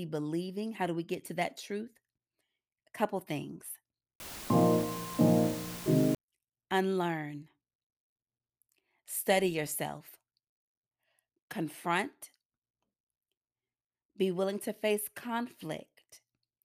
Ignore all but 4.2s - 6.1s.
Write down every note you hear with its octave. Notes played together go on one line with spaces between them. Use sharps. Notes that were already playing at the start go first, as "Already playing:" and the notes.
A#2 F3 A#3 D#4 C6
A#2 F3 A#3 D#4
C3 D#3 G#3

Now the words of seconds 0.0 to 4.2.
believing? How do we get to that truth? A couple things.